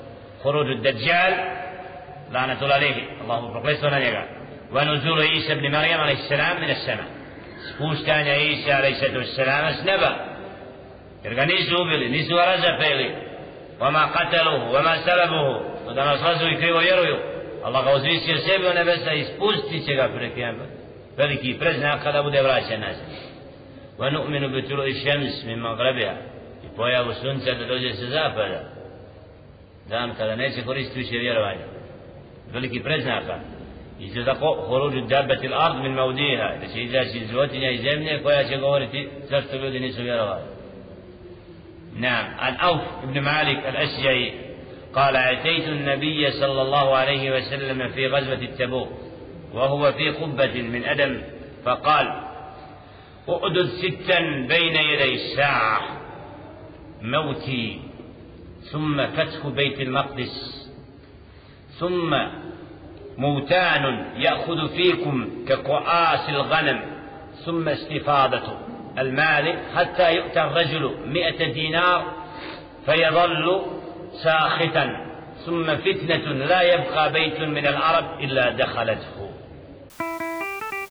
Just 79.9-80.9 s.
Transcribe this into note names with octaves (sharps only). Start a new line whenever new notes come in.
E4
E4
G4
A4
G4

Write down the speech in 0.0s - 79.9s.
خروج الدجال لعنة الله عليه. الله فقلت لنا لك ونزول عيسى بن مريم عليه السلام من السماء. سبوش كان عيسى عليه السلام اسنبا يرغى نيسو بلي نيسو رزفيلي وما قتلوه وما سلبوه ودنا صازو يكيو يرويو الله قوز ريس يرسيبه ونبسا. يسبوش تيشيغا في الكيام فلكي برزنا قد أبو دبراس الناس ونؤمن بطلوع الشمس من مغربها. يبويا وسنسة تدوجي سزافة. Dan kada neće koristiti više vjerovanja veliki preznaka isto tako horuđu dabati l'ard min maudiha da će izaći životinja iz zemlje koja će govoriti zašto ljudi nisu vjerovali نعم عن أوف بن مالك الأشجعي قال أتيت النبي صلى الله عليه وسلم في غزوة التبوك وهو في قبة من أدم فقال أؤدد ستا بين يدي الساعة موتي ثم فتح بيت المقدس. ثم موتان يأخذ فيكم كقعاس الغنم. ثم استفاضة المال حتى يؤتى الرجل مئة دينار فيظل ساختا ثم فتنة لا يبقى بيت من العرب إلا دخلته.